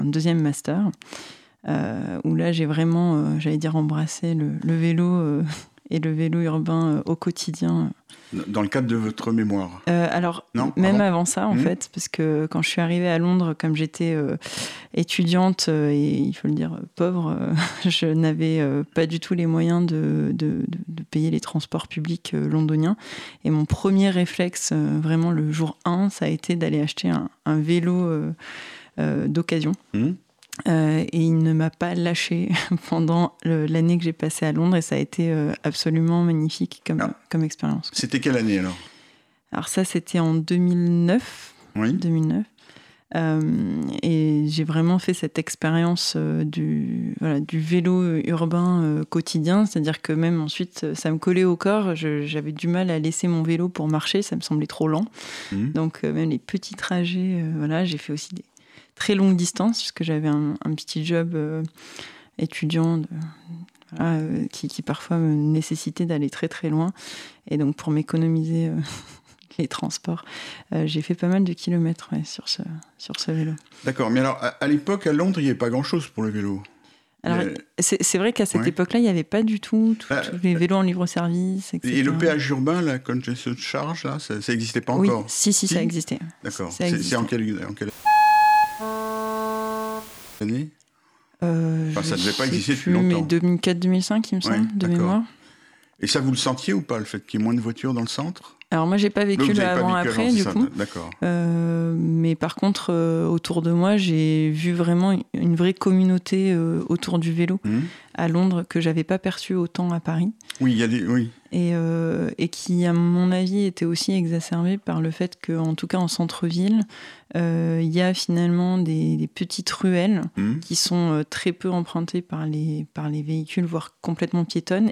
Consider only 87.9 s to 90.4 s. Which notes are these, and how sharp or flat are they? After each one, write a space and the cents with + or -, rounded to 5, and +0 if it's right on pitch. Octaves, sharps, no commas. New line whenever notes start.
G#5 +35
A3 -5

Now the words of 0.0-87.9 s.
deuxième master. où là, j'ai vraiment, j'allais dire, embrassé le, le vélo et le vélo urbain euh, au quotidien. Dans le cadre de votre mémoire. Euh, alors, Non, même avant avant ça, en Mhm. fait, parce que quand je suis arrivée à Londres, comme j'étais euh, étudiante et il faut le dire pauvre, euh, je n'avais pas du tout les moyens de, de- de- de payer les transports publics londoniens. Et mon premier réflexe, vraiment le jour 1, ça a été d'aller acheter un, un vélo d'occasion. Hmm Euh, et il ne m'a pas lâché pendant l'année que j'ai passée à Londres et ça a été euh, absolument magnifique comme, Ah. comme expérience. C'était quelle année alors? Alors ça, c'était en 2009. Oui 2009. Euh, et j'ai vraiment fait cette expérience du, voilà, du vélo urbain quotidien, c'est-à-dire que même ensuite, ça me collait au corps, j'avais du mal à laisser mon vélo pour marcher, ça me semblait trop lent. Hmm Donc même les petits trajets, voilà, j'ai fait aussi des très longues distances, puisque j'avais un, un petit job euh, étudiant de- voilà, euh, qui, qui parfois me nécessitait d'aller très très loin. Et donc pour m'économiser euh, les transports, j'ai fait pas mal de kilomètres ouais, sur, ce, sur ce vélo. D'accord. Mais alors, à, à l'époque, à Londres, il n'y avait pas grand-chose pour le vélo. Alors, Mais- c'est vrai qu'à cette Ouais. époque-là, il n'y avait pas du tout tout- Ah, tous les vélos en libre-service, etc. Et le péage urbain, la congestion charge, là, ça n'existait pas Oui, encore si, si, Si ça existait. D'accord. ça C'est existait. c'est en quelle, en quelle